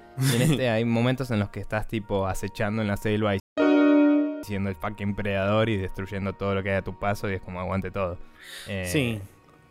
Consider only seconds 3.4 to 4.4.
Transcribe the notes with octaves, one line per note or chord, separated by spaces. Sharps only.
D4 F#4 A#4 D#5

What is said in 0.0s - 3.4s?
Y en este hay momentos en los que estás tipo acechando en la selva y